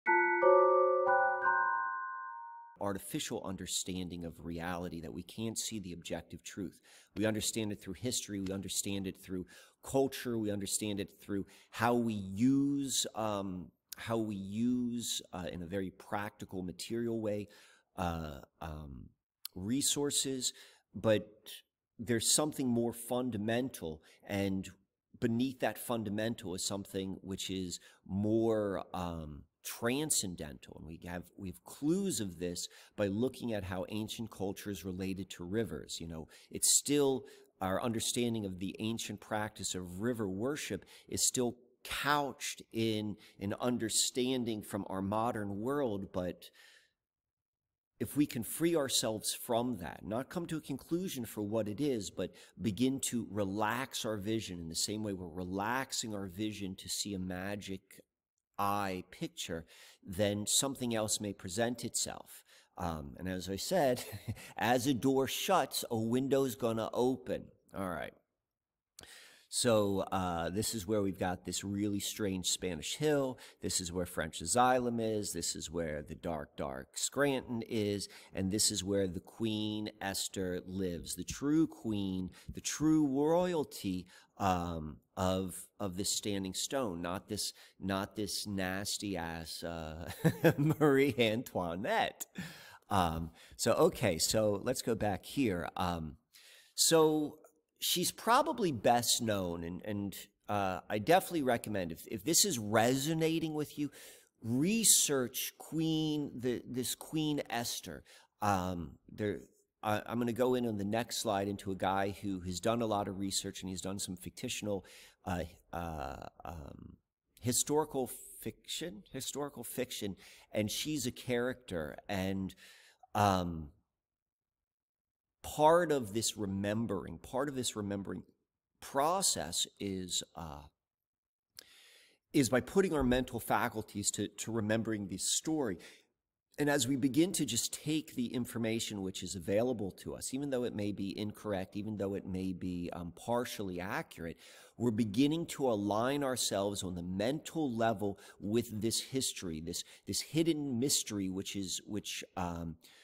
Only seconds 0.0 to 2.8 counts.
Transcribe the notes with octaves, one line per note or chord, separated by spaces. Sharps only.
F4 A5 A#5 F#6 B6 C#7
F#4 C5 C#5 A#5 D6
G5 B5 F#6
A#5 C6 F#6 G6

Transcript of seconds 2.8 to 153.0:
artificial understanding of reality that we can't see the objective truth. We understand it through history. We understand it through culture. We understand it through how we use, um, how we use, uh, in a very practical, material way, uh, um, resources. But there's something more fundamental and beneath that fundamental is something which is more um, transcendental. And we have we have clues of this by looking at how ancient cultures related to rivers. You know it's still our understanding of the ancient practice of river worship is still couched in an understanding from our modern world but if we can free ourselves from that, not come to a conclusion for what it is, but begin to relax our vision in the same way we're relaxing our vision to see a magic eye picture, then something else may present itself. Um, and as I said, as a door shuts, a window's gonna open. All right. So uh, this is where we've got this really strange Spanish hill. This is where French Azilum is. This is where the dark, dark Scranton is. And this is where the Queen Esther lives. The true queen, the true royalty um, of of this standing stone, not this not this nasty ass uh, Marie Antoinette. Um, so okay, so let's go back here. Um, so she's probably best known, and, and uh, I definitely recommend if, if this is resonating with you, research Queen, the, this Queen Esther. Um, there, I, I'm going to go in on the next slide into a guy who has done a lot of research and he's done some fictional, uh, uh, um, historical fiction, historical fiction, and she's a character and, um, part of this remembering, part of this remembering process is uh, is by putting our mental faculties to to remembering this story. And as we begin to just take the information which is available to us, even though it may be incorrect, even though it may be um, partially accurate, we're beginning to align ourselves on the mental level with this history, this this hidden mystery, which is which um,